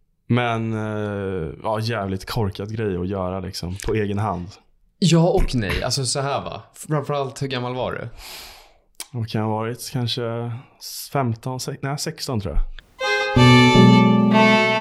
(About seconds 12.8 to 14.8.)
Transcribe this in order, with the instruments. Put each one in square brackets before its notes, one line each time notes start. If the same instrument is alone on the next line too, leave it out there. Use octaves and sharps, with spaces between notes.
[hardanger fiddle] G#4 C5
[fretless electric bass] B2 [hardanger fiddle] A4 D5
[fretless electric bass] B2 F#3 G#3
[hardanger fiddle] A3 A4